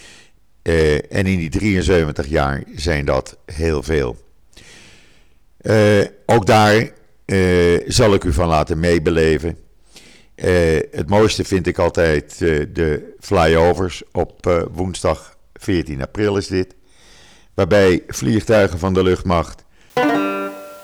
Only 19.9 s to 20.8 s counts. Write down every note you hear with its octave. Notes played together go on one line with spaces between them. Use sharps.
B3
D4
A#3
G3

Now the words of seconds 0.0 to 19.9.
en in die 73 jaar zijn dat heel veel. ook daar zal ik u van laten meebeleven. Het mooiste vind ik altijd de flyovers op woensdag 14 april is dit. Waarbij vliegtuigen van de luchtmacht